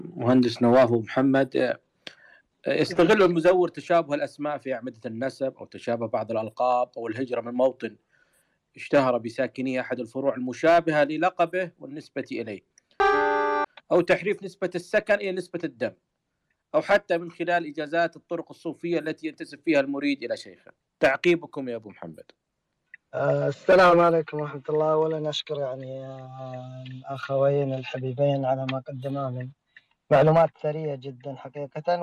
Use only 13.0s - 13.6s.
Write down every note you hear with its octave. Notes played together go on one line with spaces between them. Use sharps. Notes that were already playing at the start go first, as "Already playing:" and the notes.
Already playing: G4 G#4 G5
D4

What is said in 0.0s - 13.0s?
مهندس نواف محمد آه، يستغل المزور تشابه الأسماء في أعمدة النسب أو تشابه بعض الألقاب أو الهجرة من موطن اشتهر بساكنيه أحد الفروع المشابهة للقبه والنسبة إليه.